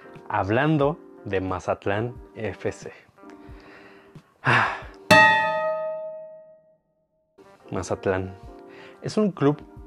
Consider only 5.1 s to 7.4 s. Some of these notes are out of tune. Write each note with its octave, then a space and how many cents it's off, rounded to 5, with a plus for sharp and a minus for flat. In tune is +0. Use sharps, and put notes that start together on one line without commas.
D#5 +20 A5 +0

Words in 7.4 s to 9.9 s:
Mazatlán. Es un club